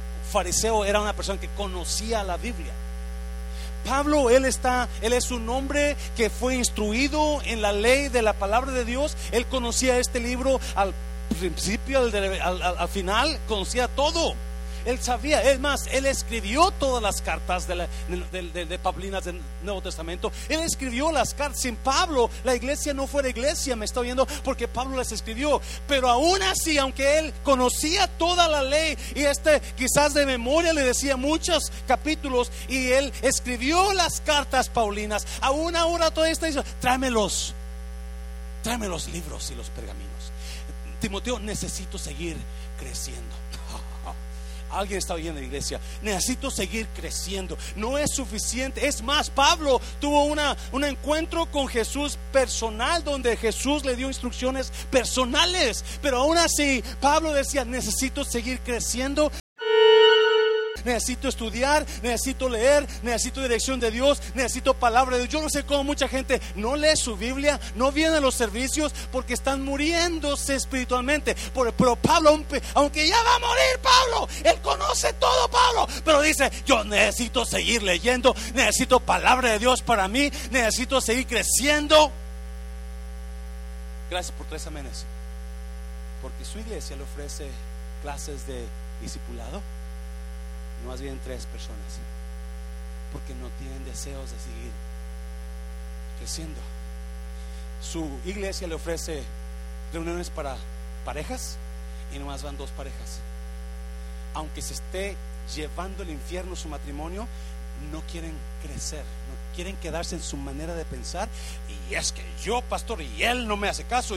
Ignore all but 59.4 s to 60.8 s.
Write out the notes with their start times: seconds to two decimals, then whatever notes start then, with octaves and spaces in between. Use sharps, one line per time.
59.62 A4 A#4 F#6